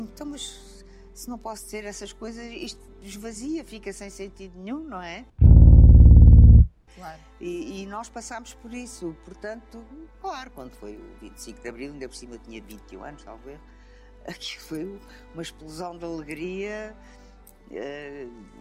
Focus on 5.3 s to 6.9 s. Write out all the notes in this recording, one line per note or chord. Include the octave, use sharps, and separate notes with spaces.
D1 A1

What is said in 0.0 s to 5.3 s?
então, mas se não posso dizer essas coisas, isto esvazia, fica sem sentido nenhum, não é?